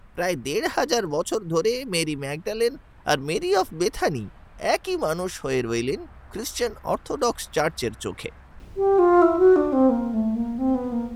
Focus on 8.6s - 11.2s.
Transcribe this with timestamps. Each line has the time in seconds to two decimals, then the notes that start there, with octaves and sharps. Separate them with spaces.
8.77 G4
8.98 F4
9.22 E4
9.39 F#4
9.56 D4
9.72 C4
9.89 A#3
10.13 A3
10.35 A#3
10.58 C4
10.75 B3
10.92 A#3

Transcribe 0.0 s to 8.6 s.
প্রায় দেড় হাজার বছর ধরে মেরি ম্যাকডালেন আর মেরি অফ বেথানি একই মানুষ হয়ে রইলেন খ্রিস্টান অর্থোডক্স চার্চের চোখে।